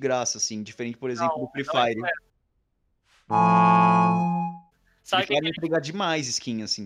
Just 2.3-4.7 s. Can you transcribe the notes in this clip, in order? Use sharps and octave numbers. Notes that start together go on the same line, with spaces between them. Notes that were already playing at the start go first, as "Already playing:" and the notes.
A2 F3 G#5